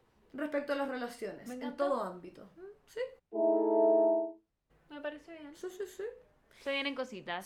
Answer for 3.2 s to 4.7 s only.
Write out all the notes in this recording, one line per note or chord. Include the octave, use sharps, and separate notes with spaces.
A3 D#4 E4 G#4 A4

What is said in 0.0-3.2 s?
respecto a las relaciones, Me en todo ámbito. Sí,